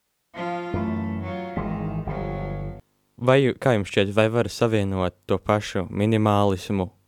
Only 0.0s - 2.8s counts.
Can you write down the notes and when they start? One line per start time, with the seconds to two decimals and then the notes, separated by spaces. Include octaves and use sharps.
0.34 F3 F4
0.73 F#2 E3 A3
1.23 F#3 F4
1.57 G#1 D#3 E3 G#3
2.07 G1 F3 F#3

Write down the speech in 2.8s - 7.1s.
Vai, kā jums šķiet, vai var savienot to pašu minimālismu